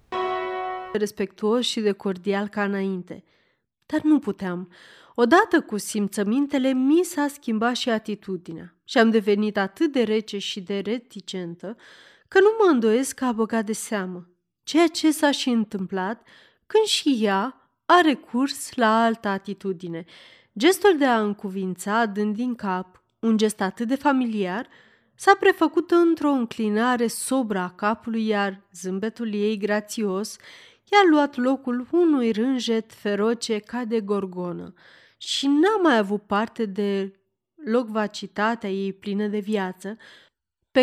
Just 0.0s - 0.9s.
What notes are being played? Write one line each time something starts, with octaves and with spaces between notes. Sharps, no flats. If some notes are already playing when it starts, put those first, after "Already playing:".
F#4 B4 C#5 E5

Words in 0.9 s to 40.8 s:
respectuos și de cordial ca înainte. Dar nu puteam. Odată cu simțămintele, mi s-a schimbat și atitudinea și am devenit atât de rece și de reticentă că nu mă îndoiesc că a băgat de seamă, ceea ce s-a și întâmplat când și ea a recurs la altă atitudine. Gestul de a încuvința, dând din cap, un gest atât de familiar, s-a prefăcut într-o înclinare sobră a capului, iar zâmbetul ei grațios i-a luat locul unui rânjet feroce ca de gorgonă și n-a mai avut parte de locvacitatea ei plină de viață, pe